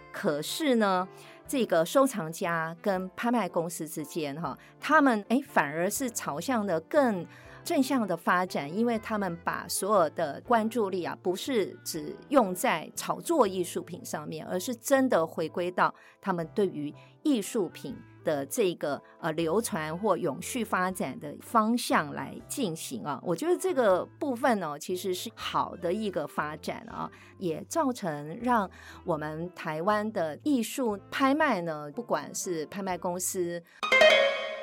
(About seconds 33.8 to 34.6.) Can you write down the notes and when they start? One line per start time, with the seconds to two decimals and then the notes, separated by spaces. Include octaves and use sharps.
33.83 D#6
33.92 C5
34.01 D#5
34.10 C#5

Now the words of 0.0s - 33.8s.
可是呢，这个收藏家跟拍卖公司之间，哈，他们哎反而是朝向的更正向的发展，因为他们把所有的关注力啊，不是只用在炒作艺术品上面，而是真的回归到他们对于艺术品。的这个呃流传或永续发展的方向来进行啊，我觉得这个部分呢，其实是好的一个发展啊，也造成让我们台湾的艺术拍卖呢，不管是拍卖公司